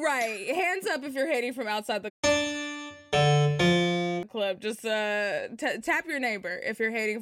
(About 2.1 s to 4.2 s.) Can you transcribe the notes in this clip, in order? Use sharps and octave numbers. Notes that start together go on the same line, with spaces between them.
D4
D3
F3